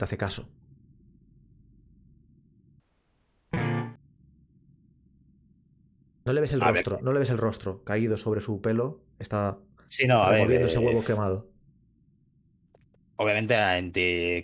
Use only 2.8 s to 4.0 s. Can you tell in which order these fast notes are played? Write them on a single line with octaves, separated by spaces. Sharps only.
E3 A#2 D3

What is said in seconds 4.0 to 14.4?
No le ves el A ver. rostro, no le ves el rostro caído sobre su pelo. Está Sí, no, a ver. removiendo ese eh, huevo quemado. obviamente, ante